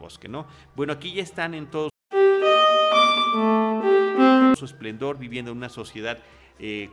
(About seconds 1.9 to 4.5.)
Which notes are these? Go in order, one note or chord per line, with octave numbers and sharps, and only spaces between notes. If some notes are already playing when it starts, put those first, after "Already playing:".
G4
D#5
D6
A3
G4
C4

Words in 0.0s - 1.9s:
bosque, ¿no? Bueno, aquí ya están en todo